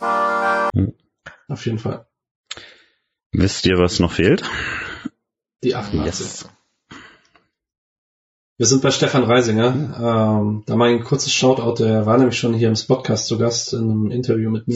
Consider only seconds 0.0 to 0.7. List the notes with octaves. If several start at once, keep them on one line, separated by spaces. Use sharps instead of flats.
G3 A#3 D4 F4
D5
F5
G5